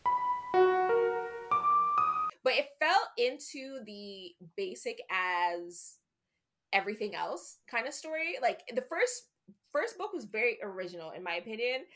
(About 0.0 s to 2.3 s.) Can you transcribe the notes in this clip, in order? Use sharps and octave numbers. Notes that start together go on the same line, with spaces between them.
B5
F#4
A#4
D6
D#6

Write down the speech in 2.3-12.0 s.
But it fell into the basic as everything else kind of story. Like the first first book was very original in my opinion.